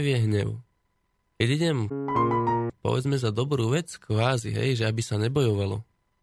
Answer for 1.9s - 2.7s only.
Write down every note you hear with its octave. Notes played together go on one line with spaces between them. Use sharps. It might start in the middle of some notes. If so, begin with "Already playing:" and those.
Already playing: C#3
B5
A#2 C6
B5
A#2 A#5